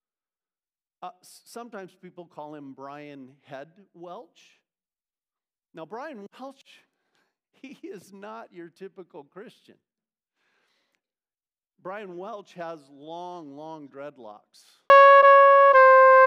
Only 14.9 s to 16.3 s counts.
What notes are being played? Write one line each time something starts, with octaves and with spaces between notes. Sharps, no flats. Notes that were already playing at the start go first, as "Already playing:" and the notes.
Already playing: C#5
C#5
C5